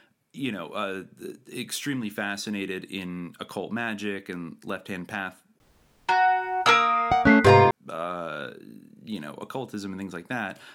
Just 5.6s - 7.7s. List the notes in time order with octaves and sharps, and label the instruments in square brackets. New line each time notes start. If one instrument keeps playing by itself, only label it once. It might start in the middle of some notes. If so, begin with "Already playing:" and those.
[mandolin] F#4 [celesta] A#5
[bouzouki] A#3 [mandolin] A#4 D#6 E6
[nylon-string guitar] F#5
[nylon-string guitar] A3 C#4 [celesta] F#6 B6 C7
[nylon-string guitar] G#2 [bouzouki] C3 F4 A#5 [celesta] G4 B4 D#5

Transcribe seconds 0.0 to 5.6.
you know uh, extremely fascinated in occult magic and left-hand path